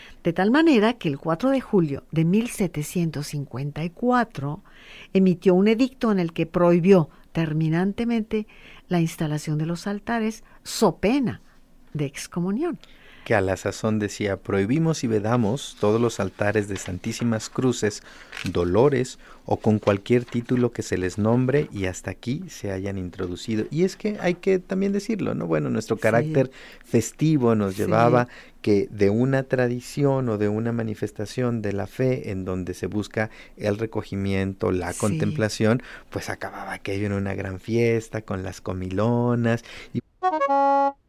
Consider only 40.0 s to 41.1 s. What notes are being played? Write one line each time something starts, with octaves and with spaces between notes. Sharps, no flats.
F#4
D#4
C#5
C#4